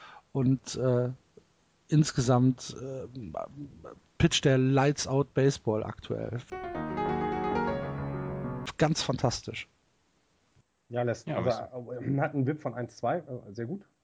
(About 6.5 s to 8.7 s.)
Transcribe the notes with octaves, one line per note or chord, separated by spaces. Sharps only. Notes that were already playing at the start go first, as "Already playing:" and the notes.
F#4
F4
D#2 D#4
F#3
G#4
D#2 F#4
D#3 G#4
F#3 F#4
G#4
D#2 A#4
C#2 C#5
C#2
C#2
F#3
C#2
B2